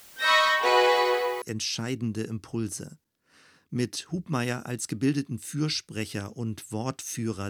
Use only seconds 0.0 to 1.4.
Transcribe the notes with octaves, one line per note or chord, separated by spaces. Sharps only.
D#5 B5 C#6 E6 G6 A#6
F#4 G#4 B4 D#5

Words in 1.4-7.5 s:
entscheidende Impulse. Mit Hubmeier als gebildeten Fürsprecher und Wortführer